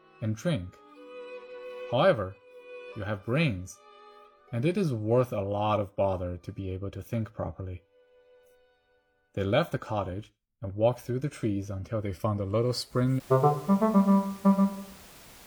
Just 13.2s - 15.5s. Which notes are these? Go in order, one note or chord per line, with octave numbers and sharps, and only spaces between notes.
C3
D3
G3
A3
G3
G3
G3
G3